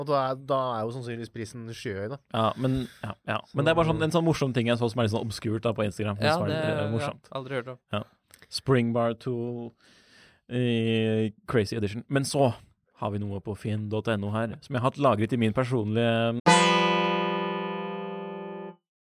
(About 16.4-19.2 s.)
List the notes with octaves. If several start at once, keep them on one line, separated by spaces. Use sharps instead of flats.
F3 G3 B4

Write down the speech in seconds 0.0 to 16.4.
Og da er, da er jo sannsynligvis prisen skyhøy, da. Ja, men, ja, ja. men det er bare sånn, en sånn morsom ting jeg så som er litt sånn obskurt da på Instagram. Ja, det er ja, morsomt. aldri hørt om. Springbar tool i crazy edition. Men så har vi noe på finn.no her, som jeg har hatt lagret i min personlige